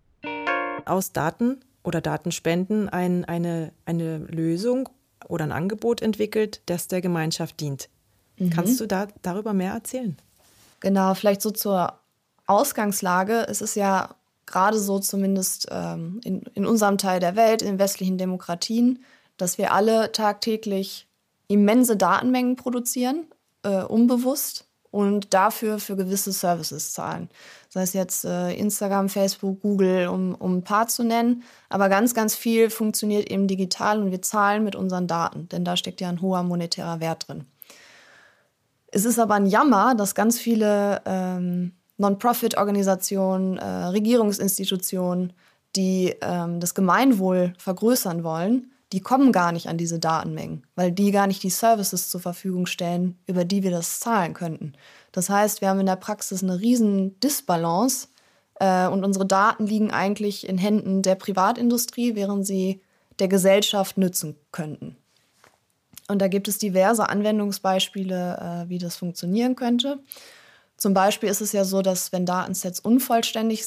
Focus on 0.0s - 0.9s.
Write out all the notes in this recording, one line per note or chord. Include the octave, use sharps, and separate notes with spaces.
D4 A#4
F4 C5 C#5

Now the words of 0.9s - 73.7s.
aus Daten oder Datenspenden ein, eine, eine Lösung oder ein Angebot entwickelt, das der Gemeinschaft dient. Mhm. Kannst du da darüber mehr erzählen? Genau, vielleicht so zur Ausgangslage. Es ist ja gerade so zumindest ähm, in, in unserem Teil der Welt, in westlichen Demokratien, dass wir alle tagtäglich immense Datenmengen produzieren, äh, unbewusst und dafür für gewisse Services zahlen. sei es jetzt äh, Instagram, Facebook, Google, um, um ein paar zu nennen. Aber ganz, ganz viel funktioniert eben digital und wir zahlen mit unseren Daten, denn da steckt ja ein hoher monetärer Wert drin. Es ist aber ein Jammer, dass ganz viele ähm, Non-Profit-Organisationen, äh, Regierungsinstitutionen, die ähm, das Gemeinwohl vergrößern wollen, die kommen gar nicht an diese Datenmengen, weil die gar nicht die Services zur Verfügung stellen, über die wir das zahlen könnten. Das heißt, wir haben in der Praxis eine riesen Disbalance äh, und unsere Daten liegen eigentlich in Händen der Privatindustrie, während sie der Gesellschaft nützen könnten. Und da gibt es diverse Anwendungsbeispiele, äh, wie das funktionieren könnte. Zum Beispiel ist es ja so, dass wenn Datensets unvollständig